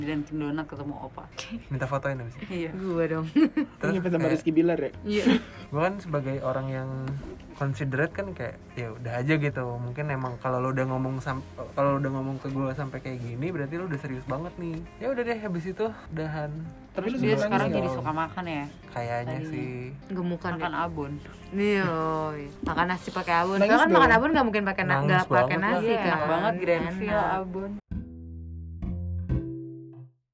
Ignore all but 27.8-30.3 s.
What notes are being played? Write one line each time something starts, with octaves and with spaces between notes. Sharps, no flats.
E2
F2
C3 E4